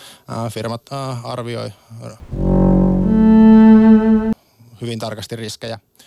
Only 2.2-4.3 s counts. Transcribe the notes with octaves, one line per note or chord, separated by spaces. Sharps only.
F#1
A3